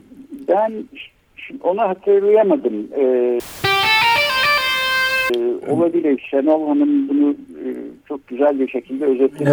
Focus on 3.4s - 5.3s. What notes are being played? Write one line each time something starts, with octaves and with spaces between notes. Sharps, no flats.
G4
A4
A#4
D5
C5
D5
C5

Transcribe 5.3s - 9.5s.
olabilir. Şenol Hanım bunu e, çok güzel bir şekilde özetlemiş.